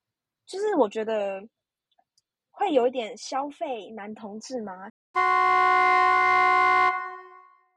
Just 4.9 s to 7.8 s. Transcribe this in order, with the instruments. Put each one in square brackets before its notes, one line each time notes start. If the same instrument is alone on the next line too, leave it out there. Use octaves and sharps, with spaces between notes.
[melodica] F#4 C6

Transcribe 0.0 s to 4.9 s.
就是我觉得会有一点消费男同志吗？